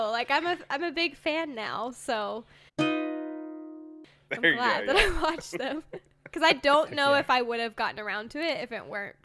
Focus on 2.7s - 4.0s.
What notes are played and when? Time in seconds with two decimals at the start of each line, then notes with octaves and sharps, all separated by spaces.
2.79 D#4 F4 B4 D#5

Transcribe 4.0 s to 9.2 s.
I'm There glad go, that yeah. I watched them. Because I don't know if I would have gotten around to it if it weren't